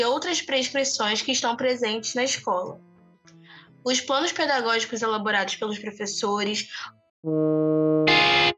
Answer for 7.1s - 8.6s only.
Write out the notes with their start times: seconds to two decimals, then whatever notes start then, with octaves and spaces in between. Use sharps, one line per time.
7.26 D#3
8.08 F4 G#4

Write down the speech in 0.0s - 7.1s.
outras prescrições que estão presentes na escola. Os planos pedagógicos elaborados pelos professores,